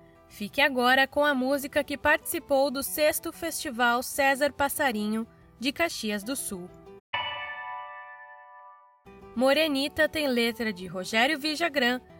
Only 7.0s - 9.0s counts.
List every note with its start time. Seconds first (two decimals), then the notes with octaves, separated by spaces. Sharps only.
7.14 D5 F#5 A5 B5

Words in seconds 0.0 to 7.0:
Fique agora com a música que participou do sexto Festival César Passarinho de Caxias do Sul.